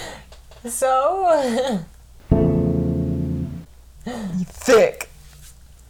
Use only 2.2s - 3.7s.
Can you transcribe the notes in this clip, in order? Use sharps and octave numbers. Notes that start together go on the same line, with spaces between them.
E2 C#3 F3 A3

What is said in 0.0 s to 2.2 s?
so